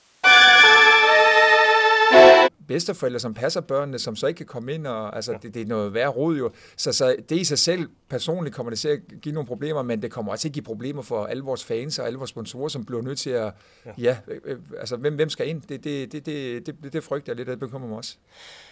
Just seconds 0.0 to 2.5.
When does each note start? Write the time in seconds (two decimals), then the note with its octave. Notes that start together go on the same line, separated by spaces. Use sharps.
0.24 F#5 D6 G#6 A6
0.63 A4
1.04 D#5
2.10 C4 E4 F#4